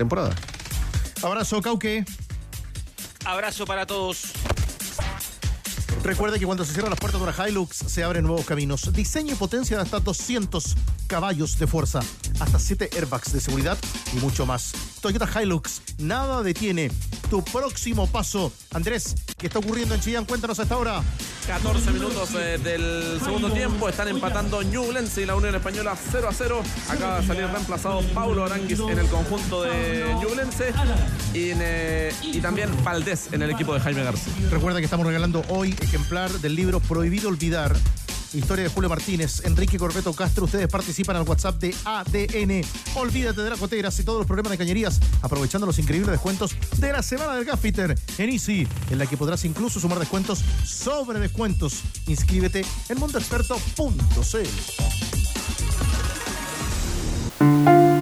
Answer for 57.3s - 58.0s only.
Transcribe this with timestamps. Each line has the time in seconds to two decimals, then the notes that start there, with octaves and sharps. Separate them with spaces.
57.41 D3
57.67 F4